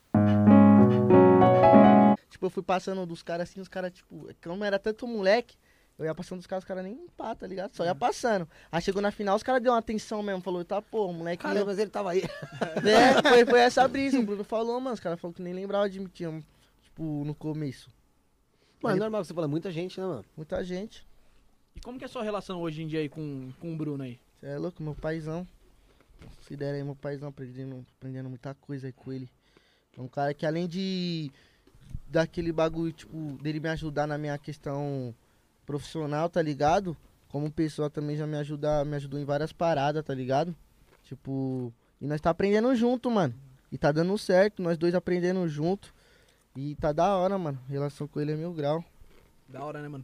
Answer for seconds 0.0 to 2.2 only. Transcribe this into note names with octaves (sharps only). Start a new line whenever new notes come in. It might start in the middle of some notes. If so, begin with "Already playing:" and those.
G#2
G#3 C#4
B2
F#3 C#4
B2 C#5 F#5
E5 G#5
G#3 C#4
C#5 F#5